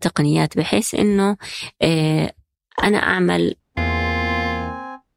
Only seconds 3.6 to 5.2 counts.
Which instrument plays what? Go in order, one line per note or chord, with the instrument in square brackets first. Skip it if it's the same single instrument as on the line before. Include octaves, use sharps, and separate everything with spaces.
[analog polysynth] E2 [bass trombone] A#3 [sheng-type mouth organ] C4 G#5 [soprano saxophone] F4